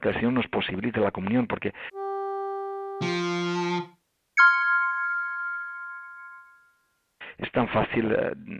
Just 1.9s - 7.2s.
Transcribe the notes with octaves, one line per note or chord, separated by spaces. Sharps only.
G4
F3
C6 F6 G#6 C#7